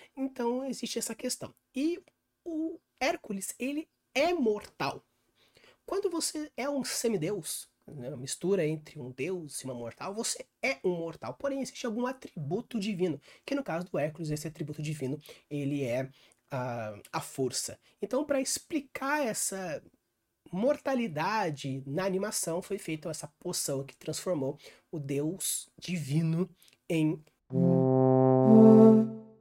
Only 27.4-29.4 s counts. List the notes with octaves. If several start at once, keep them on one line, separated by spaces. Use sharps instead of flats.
C3 F3
A3